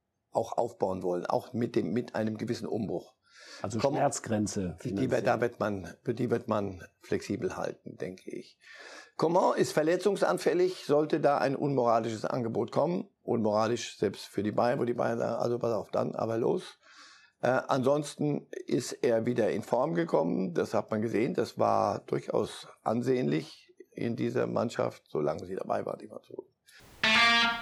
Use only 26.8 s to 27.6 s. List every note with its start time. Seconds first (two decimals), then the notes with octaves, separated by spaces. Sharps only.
27.04 A3
27.15 A#3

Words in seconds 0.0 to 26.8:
auch aufbauen wollen, auch mit dem, mit einem gewissen Umbruch. Also Komm, Schmerzgrenze. Die, da wird man, die wird man flexibel halten, denke ich. Coman ist verletzungsanfällig, sollte da ein unmoralisches Angebot kommen. Unmoralisch selbst für die Bayern, wo die Bayern sagen, also pass auf, dann aber los. Äh, ansonsten ist er wieder in Form gekommen. Das hat man gesehen. Das war durchaus ansehnlich in dieser Mannschaft, solange sie dabei war, die Franzosen.